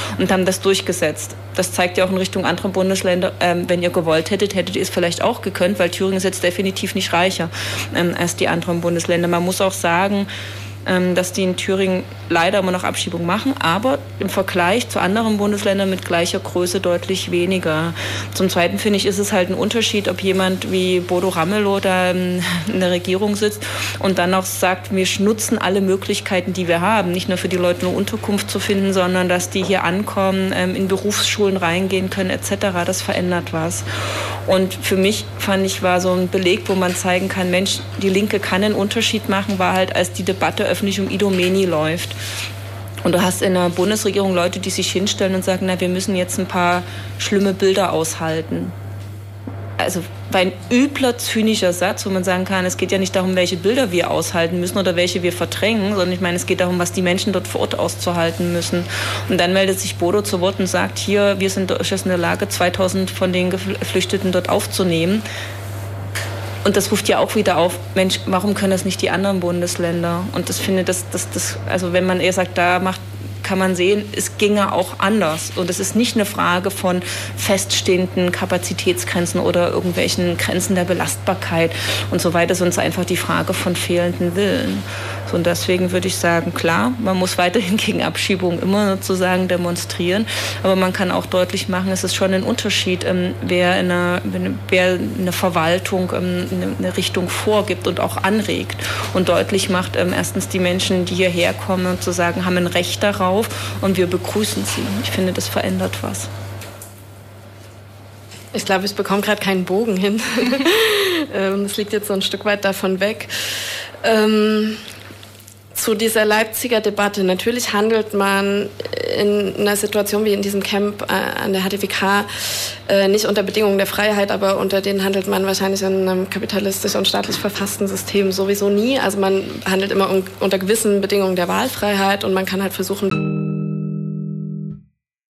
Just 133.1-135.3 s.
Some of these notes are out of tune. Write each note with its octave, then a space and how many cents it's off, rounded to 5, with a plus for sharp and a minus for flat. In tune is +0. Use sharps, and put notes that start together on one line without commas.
D#3 +0 G3 +25 E6 -10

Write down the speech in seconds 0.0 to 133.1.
und haben das durchgesetzt. Das zeigt ja auch in Richtung anderer Bundesländer, ähm, wenn ihr gewollt hättet, hättet ihr es vielleicht auch gekönnt, weil Thüringen ist jetzt definitiv nicht reicher ähm, als die anderen Bundesländer. Man muss auch sagen, dass die in Thüringen leider immer noch Abschiebung machen, aber im Vergleich zu anderen Bundesländern mit gleicher Größe deutlich weniger. Zum Zweiten finde ich, ist es halt ein Unterschied, ob jemand wie Bodo Ramelow da in der Regierung sitzt und dann auch sagt, wir nutzen alle Möglichkeiten, die wir haben, nicht nur für die Leute eine Unterkunft zu finden, sondern dass die hier ankommen, ähm, in Berufsschulen reingehen können etc. Das verändert was. Und für mich fand ich war so ein Beleg, wo man zeigen kann, Mensch, die Linke kann einen Unterschied machen, war halt als die Debatte öffentlich um Idomeni läuft. Und du hast in der Bundesregierung Leute, die sich hinstellen und sagen, na, wir müssen jetzt ein paar schlimme Bilder aushalten. Also ein übler, zynischer Satz, wo man sagen kann, es geht ja nicht darum, welche Bilder wir aushalten müssen oder welche wir verdrängen, sondern ich meine, es geht darum, was die Menschen dort vor Ort auszuhalten müssen. Und dann meldet sich Bodo zu Wort und sagt, hier, wir sind durchaus in der Lage, 2000 von den Geflüchteten dort aufzunehmen. Und das ruft ja auch wieder auf, Mensch, warum können das nicht die anderen Bundesländer? Und das finde das, das, das, also wenn man eher sagt, da macht kann man sehen, es ginge auch anders. Und es ist nicht eine Frage von feststehenden Kapazitätsgrenzen oder irgendwelchen Grenzen der Belastbarkeit und so weiter, sondern es ist einfach die Frage von fehlenden Willen. Und deswegen würde ich sagen, klar, man muss weiterhin gegen Abschiebung immer sozusagen demonstrieren, aber man kann auch deutlich machen, es ist schon ein Unterschied, ähm, wer in einer, wer eine Verwaltung ähm, eine Richtung vorgibt und auch anregt und deutlich macht, ähm, erstens die Menschen, die hierher kommen und haben ein Recht darauf, auf und wir begrüßen sie. Ich finde, das verändert was. Ich glaube, ich bekomme gerade keinen Bogen hin. Ähm, es liegt jetzt so ein Stück weit davon weg. Ähm, zu dieser Leipziger Debatte. Natürlich handelt man in einer Situation wie in diesem Camp äh, an der HTWK äh, nicht unter Bedingungen der Freiheit, aber unter denen handelt man wahrscheinlich in einem kapitalistisch und staatlich verfassten System sowieso nie. Also man handelt immer un unter gewissen Bedingungen der Wahlfreiheit und man kann halt versuchen,